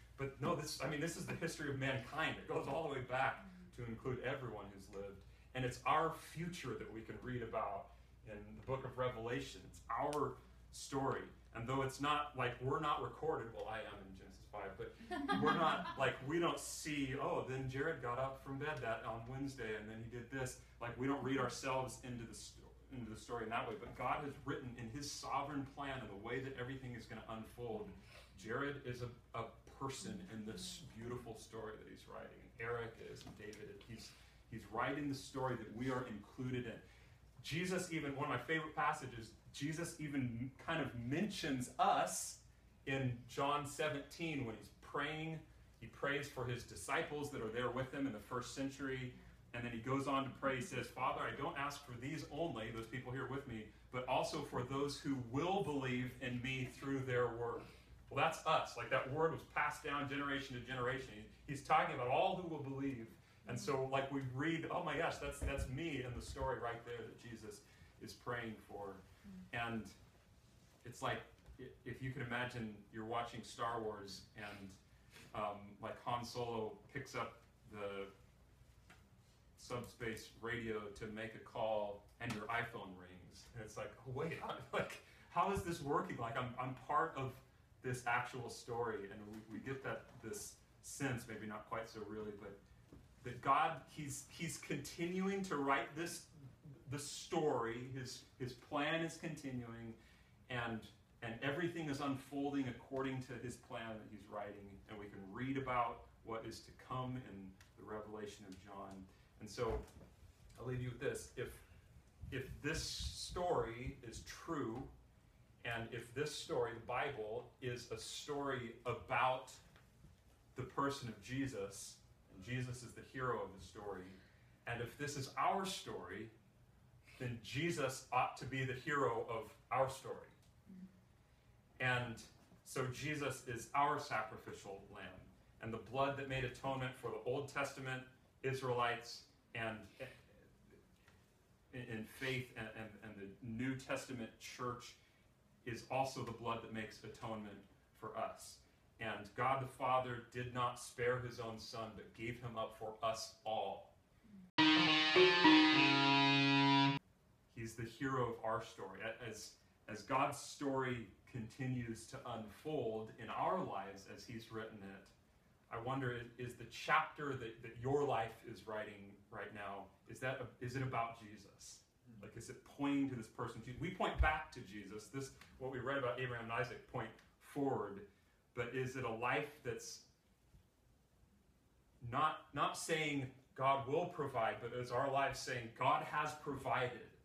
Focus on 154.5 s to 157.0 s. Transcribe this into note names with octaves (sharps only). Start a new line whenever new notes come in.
D#3 D#4
F3
D#3
F3 F#4
D#3 D#4
C#3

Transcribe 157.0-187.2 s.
He's the hero of our story. As, as God's story continues to unfold in our lives as he's written it, I wonder is the chapter that, that your life is writing right now, is, that a, is it about Jesus? Hmm. Like, is it pointing to this person? We point back to Jesus. This, what we read about Abraham and Isaac, point forward. but is it a life that's not not saying God will provide, but is our life saying God has provided,